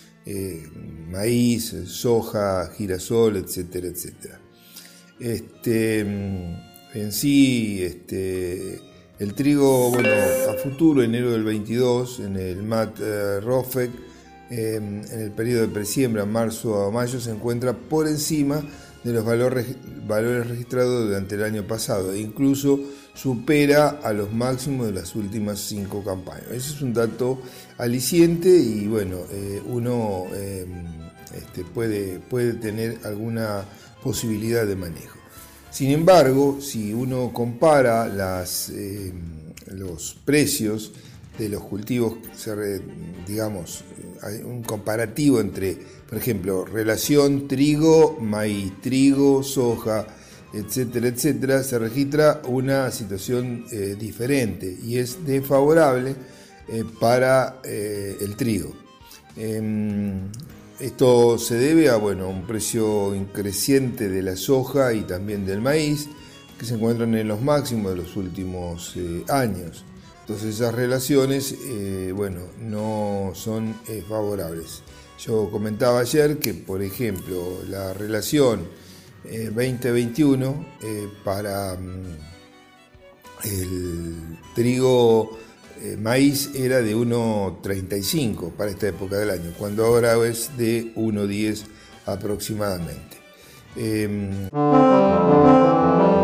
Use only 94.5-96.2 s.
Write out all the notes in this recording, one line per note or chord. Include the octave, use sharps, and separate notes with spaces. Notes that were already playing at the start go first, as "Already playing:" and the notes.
D3
C4
G3
F2
D3
C4
E3
F2
G3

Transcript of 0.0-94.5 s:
eh, maíz, soja, girasol, etcétera, etcétera. Este, en sí, este, el trigo, bueno, a futuro, enero del 22, en el MAT eh, ROFEC, em, en el periodo de presiembra, marzo a mayo, se encuentra por encima de los valores, registrados durante el año pasado e incluso supera a los máximos de las últimas cinco campañas. Ese es un dato aliciente y bueno, eh, uno em, este, puede, puede tener alguna posibilidad de manejo. Sin embargo, si uno compara eh, los precios de los cultivos, digamos, hay un comparativo entre, por ejemplo, relación trigo, maíz, trigo, soja, etcétera, etcétera, se registra una situación eh, diferente y es desfavorable eh, para el trigo. Em, esto se debe a bueno, un precio increciente de la soja y también del maíz, que se encuentran en los máximos de los últimos eh, años. Entonces esas relaciones eh, bueno, no son eh, favorables. Yo comentaba ayer que, por ejemplo, la relación 2021 para mm, el trigo eh, maíz era de 1,35 para esta época del año, cuando ahora es de 1,10 aproximadamente. Em,